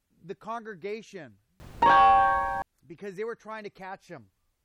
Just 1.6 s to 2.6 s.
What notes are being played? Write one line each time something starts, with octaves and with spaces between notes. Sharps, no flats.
C#5 G5 A#5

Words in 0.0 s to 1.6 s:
the congregation,